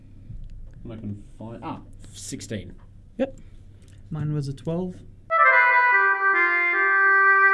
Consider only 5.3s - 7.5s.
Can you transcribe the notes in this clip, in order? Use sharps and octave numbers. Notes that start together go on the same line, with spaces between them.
E5
D5
C5
B4
B4
G4
G4
F4
G4